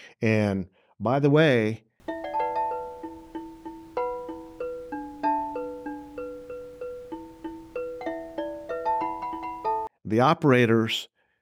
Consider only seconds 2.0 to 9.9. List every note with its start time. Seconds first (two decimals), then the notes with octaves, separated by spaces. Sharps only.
2.08 E4 E5
2.24 D5 F#5
2.34 A5
2.39 B4 D5 F#5
2.56 E5 A5
2.71 B4
3.03 E4
3.35 E4
3.65 E4
3.97 B4 F#5 B5
4.29 E4
4.60 B4
4.92 D4
5.23 D4 E5 A5
5.55 B4
5.86 D4
6.18 B4
6.50 B4
6.81 B4
7.12 E4
7.44 E4
7.76 B4
8.01 F#5
8.06 E4 E5
8.38 E4 D5
8.69 B4 E5
8.85 E5 A5
9.01 E4 F#5 B5
9.22 F#5 B5
9.33 E4
9.43 F#5 B5
9.64 A4 E5 A5